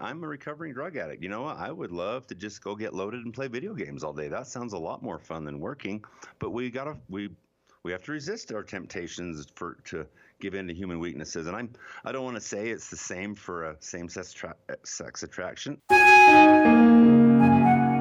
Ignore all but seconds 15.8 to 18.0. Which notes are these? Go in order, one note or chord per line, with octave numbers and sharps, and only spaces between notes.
F#4 G#5
D#4
A#3
C#3
F#2 G#5
F#5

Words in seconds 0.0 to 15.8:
I'm a recovering drug addict. You know what? I would love to just go get loaded and play video games all day. That sounds a lot more fun than working. But we gotta we we have to resist our temptations for to give in to human weaknesses. And I'm I don't want to say it's the same for a same sex tra- sex attraction.